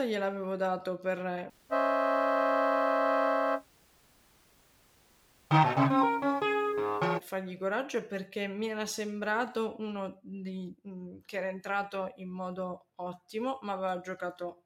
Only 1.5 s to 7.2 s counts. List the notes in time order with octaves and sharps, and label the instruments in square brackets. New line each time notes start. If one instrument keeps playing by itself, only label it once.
[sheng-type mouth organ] C#4 C5 D#5 E5
[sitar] D3
A#2
C3
C4
A#4
C#4
G#4
G#2
E3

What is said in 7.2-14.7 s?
fargli coraggio perché mi era sembrato uno di, mm, che era entrato in modo ottimo ma aveva giocato